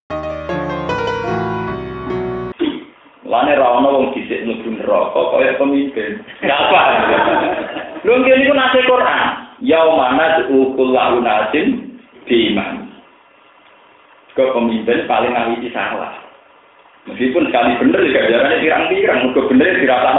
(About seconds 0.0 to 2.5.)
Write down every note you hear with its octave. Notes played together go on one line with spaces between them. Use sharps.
D#2 D#5
D#5
D5
D3 F3 C#5
C5
A1 B4
A#4
B4
F4
A2 E3 F#4
C2
B2 F#3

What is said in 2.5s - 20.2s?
Lane ra ono wong dhisik mlebu neraka kaya pemimpin. Ngapa? Lho ngene iku nase Quran. Yaumana kullahu nasin diman. Ke pemimpin paling ahli salah. Meskipun sekali bener juga jalannya pirang-pirang, muka bener dirasa